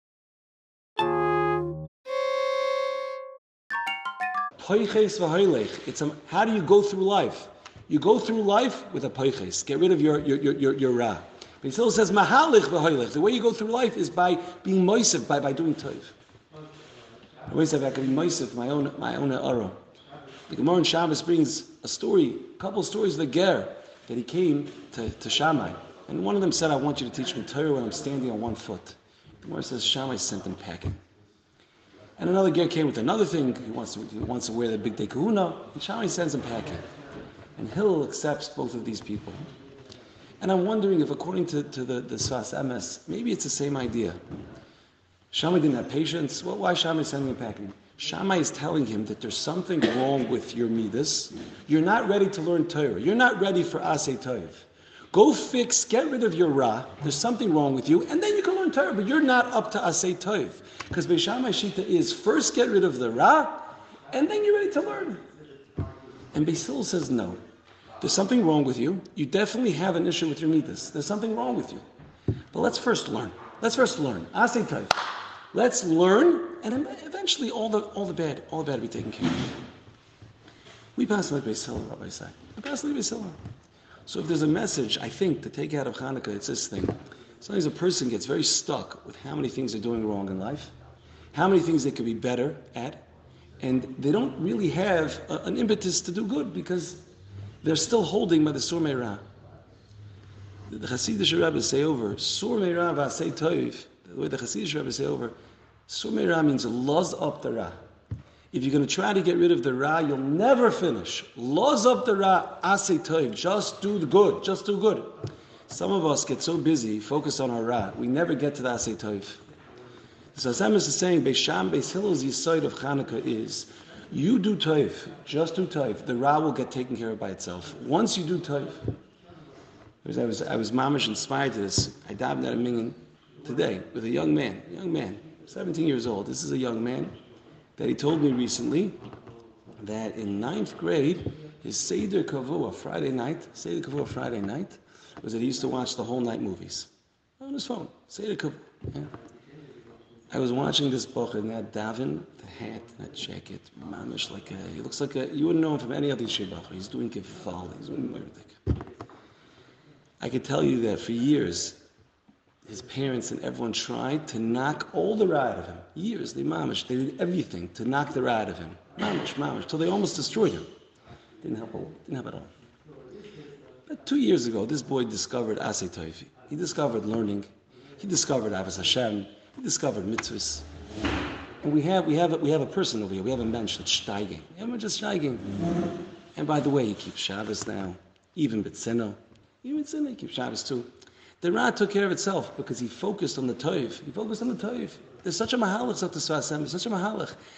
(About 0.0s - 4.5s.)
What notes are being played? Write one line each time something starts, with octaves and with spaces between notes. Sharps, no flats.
D#2 F4 G#4 A5
C5 C#5
A#5 C#6 G6 A6
G5 F6 C#7 F7
C6 F6
F#5 A6 A#6 D#7
D6 G#6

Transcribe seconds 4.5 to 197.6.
It's a, how do you go through life? You go through life with a poiches. Get rid of your your your, your, your Ra. But he still says mahalich v'hoilech. The way you go through life is by being moisiv, by, by doing toiv. I always say I can be moisiv, my own my own ara. The Gemara in Shabbos brings a story, a couple of stories of the Ger that he came to, to Shammai. And one of them said, I want you to teach me Torah when I'm standing on one foot. The Gemara says Shammai sent him packing. And another Ger came with another thing. He wants to, he wants to wear the big day kahuna. And Shammai sends him packing. And Hillel accepts both of these people. And I'm wondering if, according to, to the, the Sfas Emes, maybe it's the same idea. Shammai didn't have patience. Well, why Shammai sending him packing? Shammai is telling him that there's something wrong with your midas. You're not ready to learn Torah. You're not ready for Asay Toiv. Go fix, get rid of your Ra. There's something wrong with you, and then you can learn Torah. But you're not up to Asay Toiv. Because Beis Shammai Shita is first get rid of the Ra, and then you're ready to learn. And Basil says no. There's something wrong with you. You definitely have an issue with your midas. There's something wrong with you. But let's first learn. Let's first learn. Let's learn, and eventually all the all the bad, all the bad will be taken care of. We pass like Beis Hillel, Rabbi say. We pass like Beis Hillel. So if there's a message, I think, to take out of Hanukkah, it's this thing. Sometimes a person gets very stuck with how many things they're doing wrong in life, how many things they could be better at, and they don't really have a, an impetus to do good because they're still holding by the Sur Meirah. The Hasidic rabbis say over, Sur Meirah v'asei toiv, the way the Hasidic rabbis say over, Sumera means loz up the ra. If you're going to try to get rid of the ra, you'll never finish. Loz up the ra, ase toiv. Just do the good. Just do good. Some of us get so busy, focus on our ra, we never get to the ase toiv. So Hashem is saying, Beisham, Beis Hillel's yisoid of Chanukah is, you do toiv, just do toiv. The ra will get taken care of by itself. Once you do toiv, I was I was mamish inspired to this. I davened at a minyan today with a young man, young man, 17 years old. This is a young man that he told me recently that in ninth grade, his Seder Kavua Friday night, Seder Kavua Friday night, was that he used to watch the whole night movies on his phone. Seder Kavua. Yeah. I was watching this book and that Davin, the hat, that jacket, mamish, like a, he looks like a, you wouldn't know him from any other Shebach. He's doing Kefal, he's doing everything. I could tell you that for years, his parents and everyone tried to knock all the out of him. Years, they mamish, they did everything to knock the out of him. Mamish, mamish, till they almost destroyed him. Didn't help, didn't help at all. But two years ago, this boy discovered Asay. He discovered learning. He discovered Avos Hashem. Discovered mitzvahs. And we have, we have, a- we have a person over here. We have a mensch that's steiging. We're just steiging. And by the way, he keeps Shabbos now, even B'tzino. Even B'tzino, he keeps Shabbos too. The Ra took care of itself because he focused on the Toiv. He focused on the Toiv. There's such a mahalach, Dr. Swasem, such a mahalach.